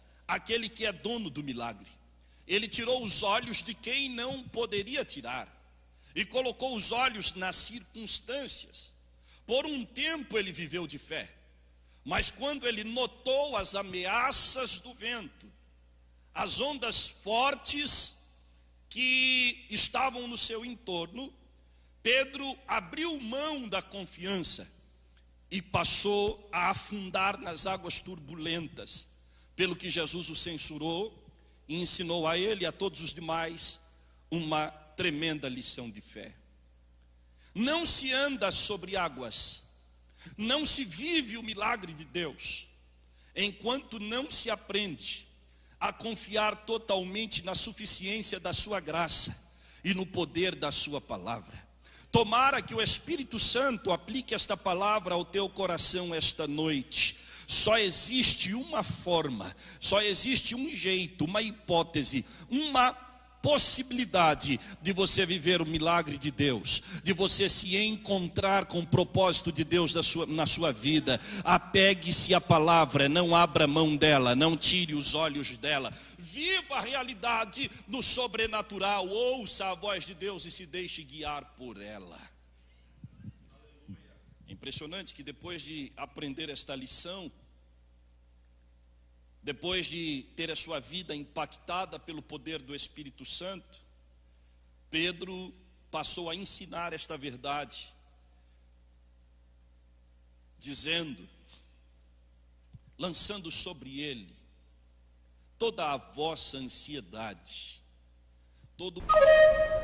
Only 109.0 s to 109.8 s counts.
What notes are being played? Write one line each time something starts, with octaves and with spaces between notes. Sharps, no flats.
D#6
D#5
C#5
D#5